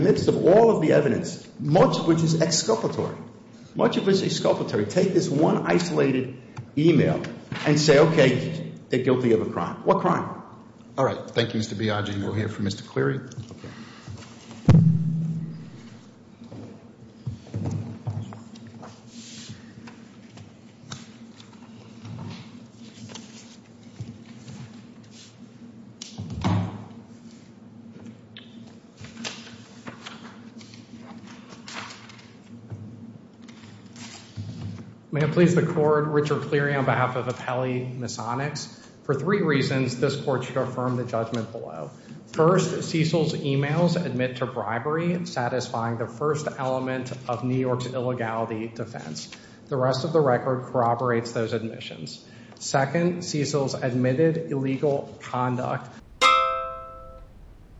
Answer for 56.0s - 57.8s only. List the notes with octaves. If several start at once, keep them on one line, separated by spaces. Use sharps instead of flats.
C5 E5 D6 D#6